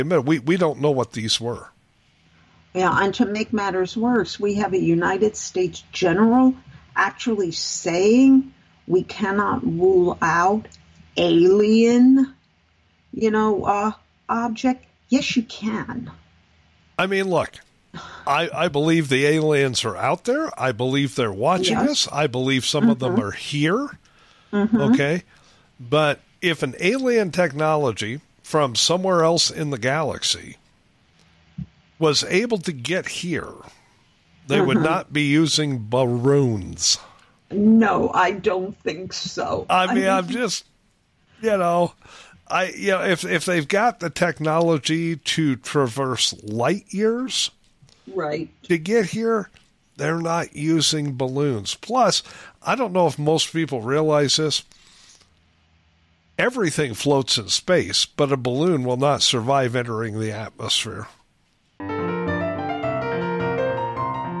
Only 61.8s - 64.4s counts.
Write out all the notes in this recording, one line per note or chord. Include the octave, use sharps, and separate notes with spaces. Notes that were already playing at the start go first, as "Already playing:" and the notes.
Already playing: G2
A4
F3
A#4
G2 D5
E5
D3 G5
F5
C2 E5
A#4
F3
A#4
C2 A#4
C5
A#2
A#5
C2 C6
A#5
F3